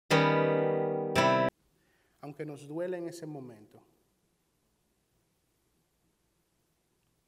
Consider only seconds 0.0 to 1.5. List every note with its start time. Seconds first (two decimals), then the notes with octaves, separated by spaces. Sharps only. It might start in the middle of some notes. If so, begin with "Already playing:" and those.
0.10 D#3 G3 B3 C#4
1.15 C3 G3 E4